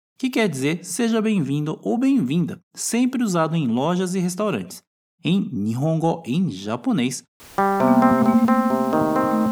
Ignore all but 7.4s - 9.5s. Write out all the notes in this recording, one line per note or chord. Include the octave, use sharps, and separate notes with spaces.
G3
C3 B3
A#3
C4
A3
A#3 C4
A3
C4
C3
D#3
C4
A3